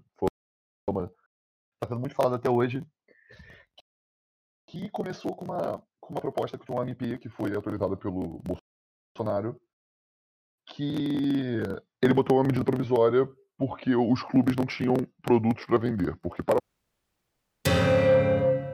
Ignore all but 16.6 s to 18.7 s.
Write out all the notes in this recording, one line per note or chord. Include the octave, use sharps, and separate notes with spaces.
F2 G#2 C#3 C4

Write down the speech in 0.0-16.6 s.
forma, tá sendo muito falado até hoje, que começou com uma, com uma proposta que uma MP que foi autorizada pelo Bolsonaro, que ele botou uma medida provisória porque os clubes não tinham produtos para vender, porque para